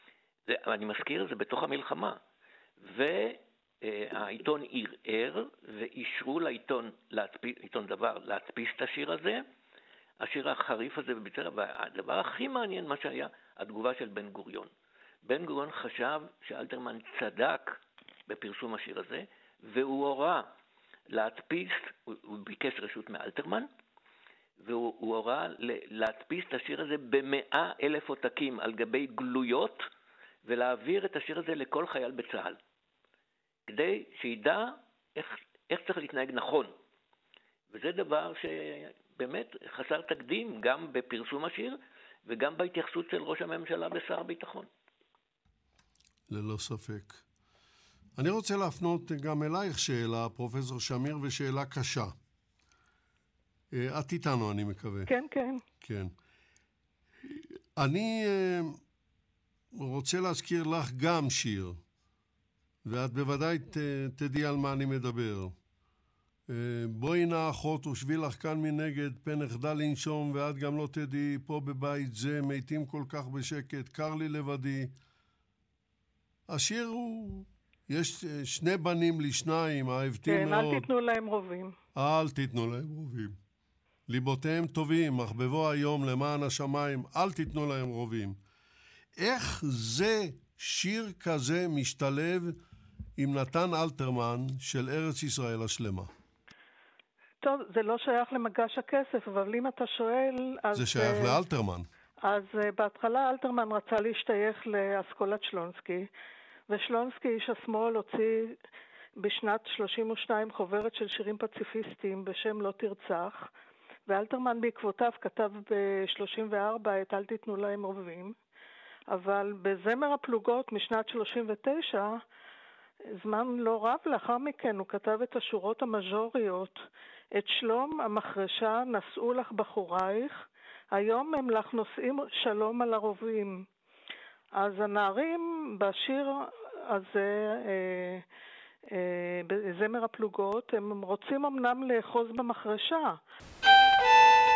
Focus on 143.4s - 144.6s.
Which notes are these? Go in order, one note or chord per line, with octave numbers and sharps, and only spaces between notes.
G5
B4 A5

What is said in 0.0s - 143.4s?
אני מזכיר, זה בתוך המלחמה. ו... העיתון ערער ואישרו לעיתון, להדפיס, עיתון דבר, להדפיס את השיר הזה, השיר החריף הזה וביצר, והדבר הכי מעניין מה שהיה, התגובה של בן גוריון. בן גוריון חשב שאלתרמן צדק בפרסום השיר הזה, והוא הורה להדפיס, הוא ביקש רשות מאלתרמן, והוא הורה להדפיס את השיר הזה במאה אלף עותקים על גבי גלויות, ולהעביר את השיר הזה לכל חייל בצה"ל. כדי שידע איך, איך צריך להתנהג נכון. וזה דבר שבאמת חסר תקדים גם בפרסום השיר וגם בהתייחסות של ראש הממשלה ושר הביטחון. ללא ספק. אני רוצה להפנות גם אלייך שאלה, פרופסור שמיר, ושאלה קשה. אה, את איתנו, אני מקווה. כן, כן. כן. אני אה, רוצה להזכיר לך גם שיר ואת בוודאי ת, תדעי על מה אני מדבר. אה, בואי נא אחות ושבי לך כאן מנגד, פן אחדל לנשום ואת גם לא תדעי, פה בבית זה מתים כל כך בשקט, קר לי לבדי. השיר הוא, יש אה, שני בנים לשניים, אהבתי כן, מאוד. אל תיתנו להם רובים. אל תיתנו להם רובים. ליבותיהם טובים, אך בבוא היום למען השמיים, אל תיתנו להם רובים. איך זה שיר כזה משתלב עם נתן אלתרמן של ארץ ישראל השלמה? טוב, זה לא שייך למגש הכסף, אבל אם אתה שואל... אז, זה שייך אה, לאלתרמן. אז uh, בהתחלה אלתרמן רצה להשתייך לאסכולת שלונסקי, ושלונסקי, איש השמאל, הוציא בשנת 32 חוברת של שירים פציפיסטיים בשם לא תרצח, ואלתרמן בעקבותיו כתב ב-34 את אל תיתנו להם רובים, אבל בזמר הפלוגות משנת 39, זמן לא רב לאחר מכן הוא כתב את השורות המז'וריות, את שלום המחרשה נשאו לך בחורייך, היום הם לך נושאים שלום על הרובים. אז הנערים בשיר הזה, אה, אה, בזמר הפלוגות, הם רוצים אמנם לאחוז במחרשה,